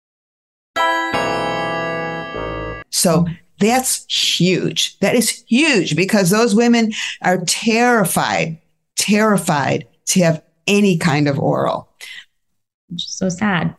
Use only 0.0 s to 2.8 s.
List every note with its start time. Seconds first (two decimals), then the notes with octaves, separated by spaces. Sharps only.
0.76 E4 C5 G5 B5 G#6 B6 G7
1.14 B1 A#2 E3 C4 D6 C#7 F7
2.34 A1 D#3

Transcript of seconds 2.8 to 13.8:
So mm-hmm. that's huge. That is huge because those women are terrified, terrified to have any kind of oral so sad.